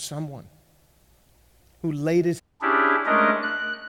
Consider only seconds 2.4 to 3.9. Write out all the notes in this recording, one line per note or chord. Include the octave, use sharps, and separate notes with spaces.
C#4 D4 E4 G4 G#4
G#3 A3 C#4 D4 A#4 D#5
F#6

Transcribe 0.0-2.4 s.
someone who laid his